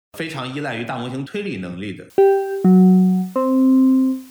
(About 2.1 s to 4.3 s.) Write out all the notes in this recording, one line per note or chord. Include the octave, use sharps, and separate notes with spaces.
G4
F#3
C4